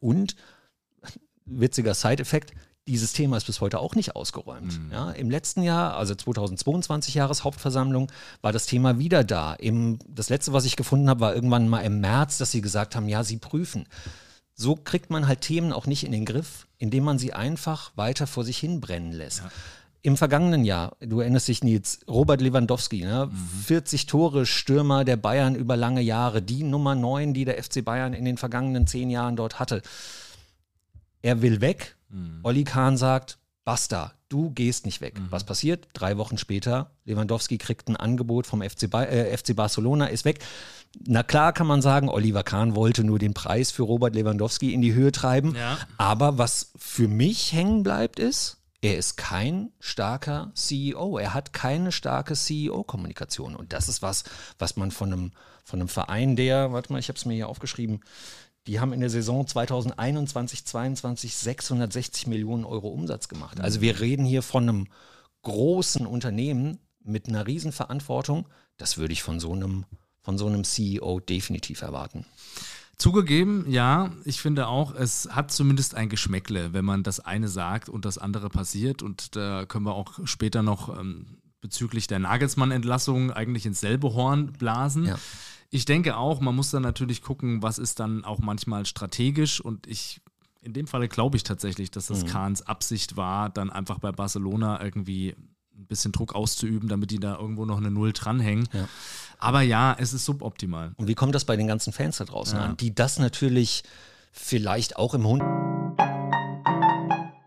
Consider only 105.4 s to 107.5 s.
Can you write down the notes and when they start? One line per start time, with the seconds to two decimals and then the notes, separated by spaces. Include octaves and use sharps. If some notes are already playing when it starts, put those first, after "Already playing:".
Already playing: C#3 E3 G3
105.99 C#3 E3 G3 G#5
106.33 A#5
106.66 C#3 E3 G3 A#5
106.82 A5
106.89 A#5
107.11 G#5